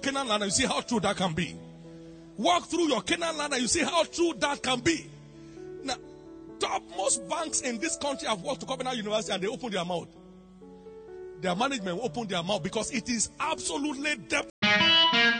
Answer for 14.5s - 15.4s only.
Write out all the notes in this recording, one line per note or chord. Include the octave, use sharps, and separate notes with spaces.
G#3
E4
A#3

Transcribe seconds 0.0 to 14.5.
Canaan land and you see how true that can be. Walk through your Canaan land and you see how true that can be. Topmost banks in this country have walked to Covenant University and they opened their mouth. Their management opened their mouth because it is absolutely debt